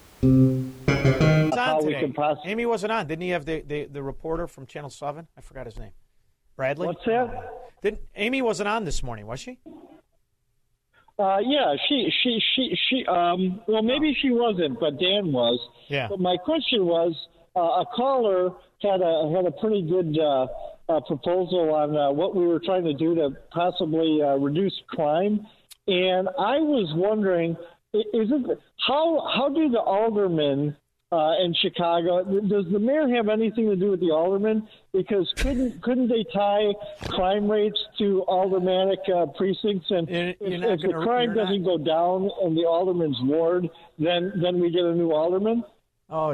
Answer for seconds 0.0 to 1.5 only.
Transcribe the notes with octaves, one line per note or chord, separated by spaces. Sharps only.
C3
C#3
C3
D#3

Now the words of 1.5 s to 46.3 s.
about on how today. we can possibly. Amy wasn't on. Didn't he have the, the, the reporter from Channel 7? I forgot his name. Bradley? What's that? Didn't, Amy wasn't on this morning, was she? Uh, yeah, she, she, she, she. Um, well, maybe she wasn't, but Dan was. Yeah. But my question was, uh, a caller had a had a pretty good uh, uh, proposal on uh, what we were trying to do to possibly uh, reduce crime, and I was wondering, i- is it how how do the aldermen uh, in Chicago? Does the mayor have anything to do with the aldermen? Because couldn't couldn't they tie crime rates to aldermanic uh, precincts? And if, not if the gonna- crime you're not- doesn't go down in the alderman's ward, then then we get a new alderman. Oh,